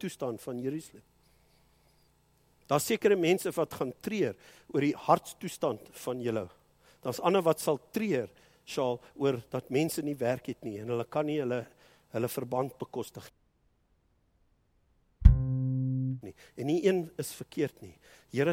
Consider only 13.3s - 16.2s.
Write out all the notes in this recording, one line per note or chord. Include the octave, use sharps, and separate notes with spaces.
C3